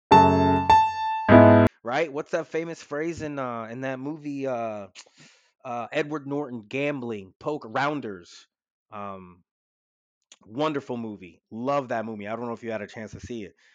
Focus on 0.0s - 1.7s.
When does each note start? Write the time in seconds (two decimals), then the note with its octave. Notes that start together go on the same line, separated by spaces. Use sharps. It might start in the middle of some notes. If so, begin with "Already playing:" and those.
0.11 F#2 C#3 F#3 A3 A5
0.70 A5
1.29 G#2 G#3 B3 E4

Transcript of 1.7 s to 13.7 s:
right? What's that famous phrase in uh in that movie uh uh Edward Norton gambling, poker rounders. Um wonderful movie. Love that movie. I don't know if you had a chance to see it.